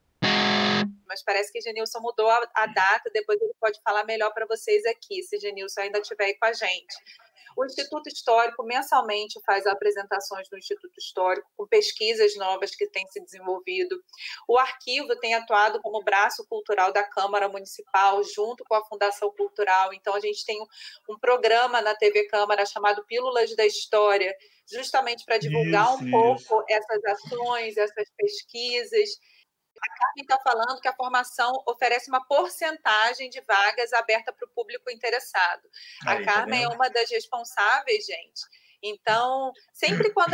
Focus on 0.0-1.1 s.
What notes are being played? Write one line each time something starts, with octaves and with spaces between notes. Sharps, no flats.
G#3 F#4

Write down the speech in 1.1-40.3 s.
mas parece que Genilson mudou a, a data, depois ele pode falar melhor para vocês aqui, se Genilson ainda estiver aí com a gente. O Instituto Histórico mensalmente faz apresentações no Instituto Histórico com pesquisas novas que têm se desenvolvido. O arquivo tem atuado como braço cultural da Câmara Municipal, junto com a Fundação Cultural. Então, a gente tem um, um programa na TV Câmara chamado Pílulas da História, justamente para divulgar isso, um pouco essas ações, essas pesquisas. A Carmen está falando que a formação oferece uma porcentagem de vagas aberta para o público interessado. Aí, a tá Carmen tá é uma das responsáveis, gente. Então, sempre quando